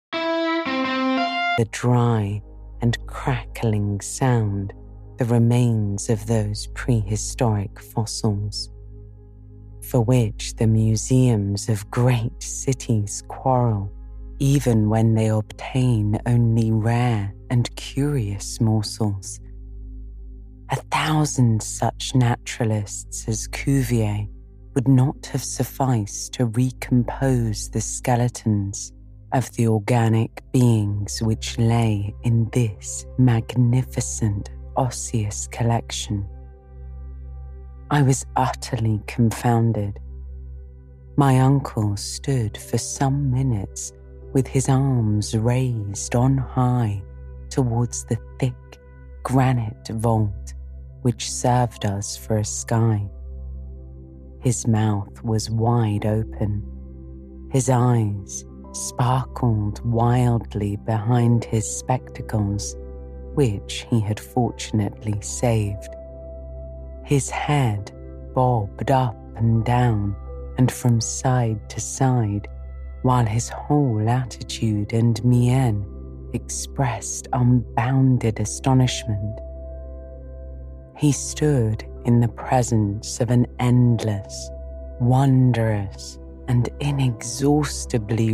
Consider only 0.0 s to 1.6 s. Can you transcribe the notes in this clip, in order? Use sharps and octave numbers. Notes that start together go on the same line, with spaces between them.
E4
C4
C4
F5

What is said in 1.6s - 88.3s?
a dry and crackling sound the remains of those prehistoric fossils, for which the museums of great cities quarrel, even when they obtain only rare and curious morsels. A thousand such naturalists as Cuvier would not have sufficed to recompose the skeletons of the organic beings which lay in this magnificent osseous collection. I was utterly confounded. My uncle stood for some minutes with his arms raised on high towards the thick granite vault which served us for a sky. His mouth was wide open. His eyes sparkled wildly behind his spectacles, which he had fortunately saved. His head bobbed up and down and from side to side, while his whole attitude and mien expressed unbounded astonishment. He stood in the presence of an endless, wondrous, and inexhaustibly